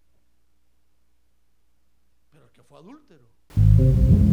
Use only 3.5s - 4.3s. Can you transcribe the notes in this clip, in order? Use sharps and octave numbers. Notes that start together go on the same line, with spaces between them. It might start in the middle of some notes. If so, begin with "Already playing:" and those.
G#1
C3
B1
F#2 E3 F3 G#3